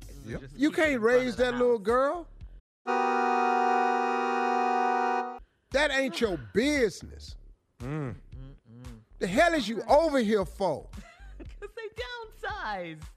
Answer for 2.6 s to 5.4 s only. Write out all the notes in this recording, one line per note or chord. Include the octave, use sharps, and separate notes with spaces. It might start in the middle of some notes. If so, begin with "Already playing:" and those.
B3 F#4 G4 A#4 D#6 F6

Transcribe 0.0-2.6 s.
Yep. You keep it in can't raise that little girl.